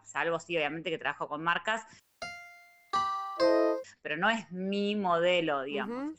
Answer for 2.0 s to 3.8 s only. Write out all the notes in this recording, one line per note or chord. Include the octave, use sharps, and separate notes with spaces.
F5
G4 B5
E4 A4 C5 D#5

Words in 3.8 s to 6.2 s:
pero no es mi modelo, digamos.